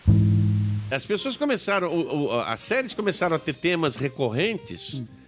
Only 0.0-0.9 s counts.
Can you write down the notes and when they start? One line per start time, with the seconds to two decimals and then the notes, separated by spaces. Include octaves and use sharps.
0.08 G#2 E3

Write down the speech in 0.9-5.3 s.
As pessoas começaram, as séries começaram a ter temas recorrentes hum.